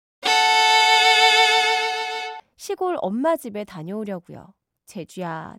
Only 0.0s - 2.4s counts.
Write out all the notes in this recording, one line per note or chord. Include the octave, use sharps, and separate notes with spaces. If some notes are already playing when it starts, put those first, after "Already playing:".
A4 F#5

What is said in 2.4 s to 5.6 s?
시골 엄마 집에 다녀오려고요. 제주야,